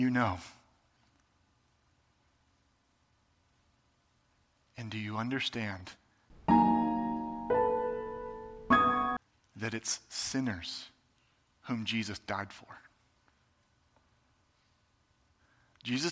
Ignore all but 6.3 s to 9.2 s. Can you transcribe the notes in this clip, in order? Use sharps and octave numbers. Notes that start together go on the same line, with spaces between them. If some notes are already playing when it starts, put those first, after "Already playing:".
F#3 A#3 D#4 G#5 A#5
A4 B4 A5
B3 C#6 D#6 G#6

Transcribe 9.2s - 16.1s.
that it's sinners whom Jesus died for? Jesus